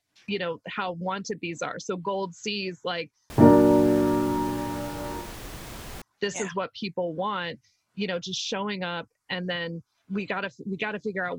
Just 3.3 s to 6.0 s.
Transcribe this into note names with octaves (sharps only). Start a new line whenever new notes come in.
A#2 F#3 D4 A#4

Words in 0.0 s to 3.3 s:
you know, how wanted these are. So gold sees like